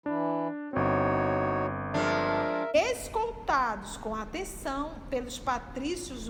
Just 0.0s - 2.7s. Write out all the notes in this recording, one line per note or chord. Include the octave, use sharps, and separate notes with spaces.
E3 D4 E4
G1 C4 D#4 F#4 C#5
F3 G#3 D4 A#4 E5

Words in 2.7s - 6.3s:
escoltados com atenção pelos patrícios